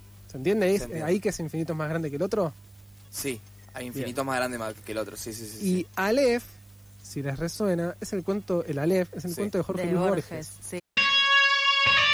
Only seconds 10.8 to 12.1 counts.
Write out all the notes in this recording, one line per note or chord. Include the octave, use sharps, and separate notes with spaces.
C#5
C#5
D5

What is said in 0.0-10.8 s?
¿Se entiende? Es Se entiende. ahí que ese infinito es más grande que el otro. Sí. Hay infinitos más grandes más que el otro. Sí, sí, sí. Y sí. Aleph, si les resuena, es el cuento, el Aleph, es el Sí. cuento de Jorge De Luis Borges, Borges, sí.